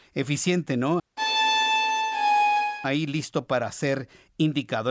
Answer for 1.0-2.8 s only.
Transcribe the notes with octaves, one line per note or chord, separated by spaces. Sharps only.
A5
G#5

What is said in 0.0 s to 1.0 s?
eficiente, ¿no?